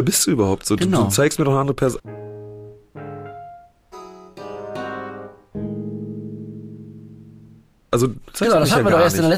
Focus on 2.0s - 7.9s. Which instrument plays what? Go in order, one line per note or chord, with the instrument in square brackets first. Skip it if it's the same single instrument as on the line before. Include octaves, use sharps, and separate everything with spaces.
[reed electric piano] A2 D#4 G#4
G#2 D3 G#4 F5 G5 E6
F5
[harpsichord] F#3 E4 G#4
[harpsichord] C2 G#3 [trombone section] G#2 [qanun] G3
[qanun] G3 C4 A#4 [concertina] F#4
[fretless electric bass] A2 D#3 G#3